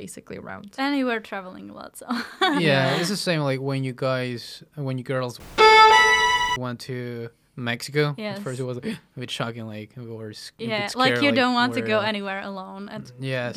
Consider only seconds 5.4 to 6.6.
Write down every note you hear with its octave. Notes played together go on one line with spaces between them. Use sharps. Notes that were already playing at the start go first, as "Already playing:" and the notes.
A4
B5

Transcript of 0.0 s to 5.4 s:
basically around. And you were traveling a lot, so yeah, it's the same like when you guys, when you girls